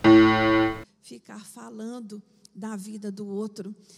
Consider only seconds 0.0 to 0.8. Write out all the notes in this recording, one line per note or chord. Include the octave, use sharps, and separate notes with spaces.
A2